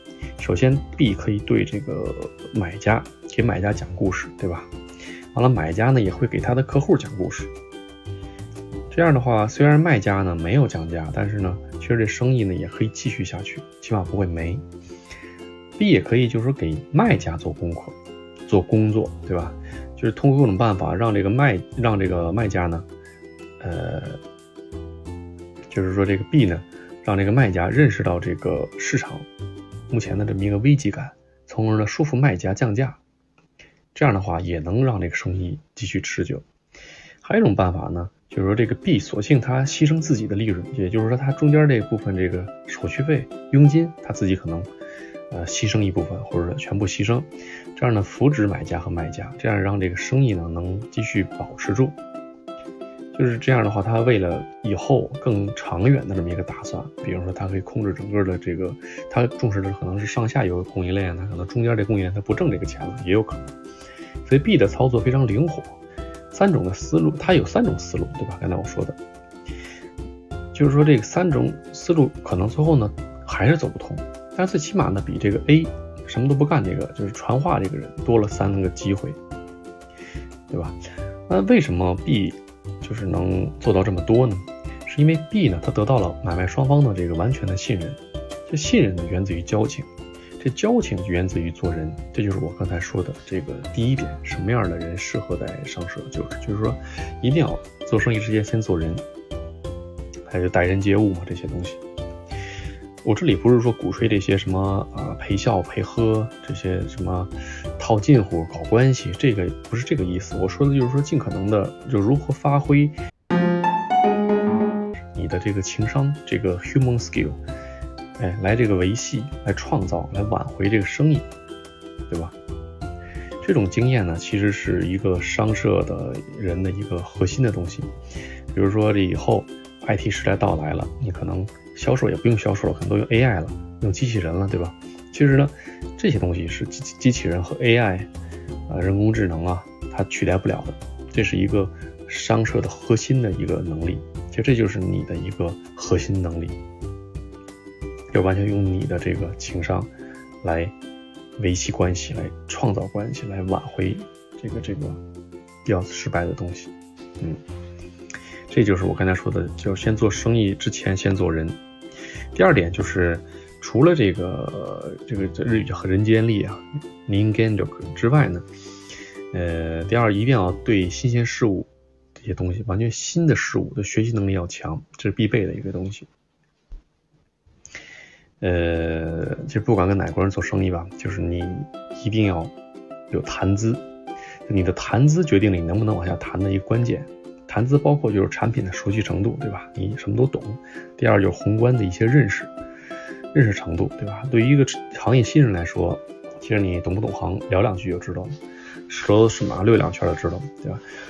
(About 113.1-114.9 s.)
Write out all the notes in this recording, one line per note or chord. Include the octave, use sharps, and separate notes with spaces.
F3
A5
F#5
G#3
G#3
A2
G#3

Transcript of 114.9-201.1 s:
你的这个情商，这个 human skill，哎，来这个维系，来创造，来挽回这个生意，对吧？这种经验呢，其实是一个商社的人的一个核心的东西。比如说这以后 IT 时代到来了，你可能销售也不用销售了，可能都用 AI 了。用机器人了，对吧？其实呢，这些东西是机机器人和 AI，啊，人工智能啊，它取代不了的。这是一个商社的核心的一个能力，其实这就是你的一个核心能力，要完全用你的这个情商来维系关系，来创造关系，来挽回这个这个要失败的东西。嗯，这就是我刚才说的，就先做生意之前先做人。第二点就是。除了这个这个日语叫人间力啊，人間力之外呢，呃，第二一定要对新鲜事物这些东西，完全新的事物的学习能力要强，这是必备的一个东西。呃，其实不管跟哪国人做生意吧，就是你一定要有谈资，你的谈资决定了你能不能往下谈的一个关键。谈资包括就是产品的熟悉程度，对吧？你什么都懂。第二就是宏观的一些认识。认识程度，对吧？对于一个行业新人来说，其实你懂不懂行，聊两句就知道了，说是马溜两圈就知道了，对吧？